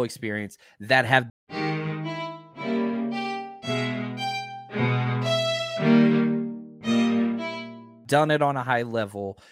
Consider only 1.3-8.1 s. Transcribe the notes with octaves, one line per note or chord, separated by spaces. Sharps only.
D#3 G#3 G4
E4
C#3 G3 A#3 E4
G4
B2 G#3 E5
G5
B2 G#3
E5
D#3 G3 A#3
A#2 G3 A#3 D#5
E4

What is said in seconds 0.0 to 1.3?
experience that have